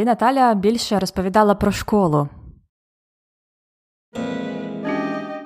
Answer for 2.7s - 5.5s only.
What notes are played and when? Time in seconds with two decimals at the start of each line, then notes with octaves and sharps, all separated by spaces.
4.15 F2 A#2 E3 G#3 B4
4.85 C#4 D4 F#4 G4 D#5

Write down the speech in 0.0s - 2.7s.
Наталя більше розповідала про школу.